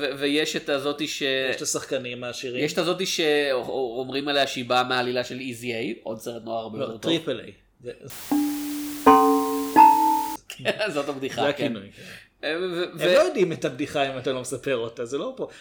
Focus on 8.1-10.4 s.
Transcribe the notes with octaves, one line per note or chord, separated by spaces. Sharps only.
D4
C#4 A4 A#5 C6
D#4 A5 A#5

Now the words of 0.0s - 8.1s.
ויש את הזאתי ש... יש את השחקנים העשירים. יש את הזאתי שאומרים עליה שהיא באה מהעלילה של Easy A, עוד סרט נוער הרבה יותר לא, טוב. Triple A.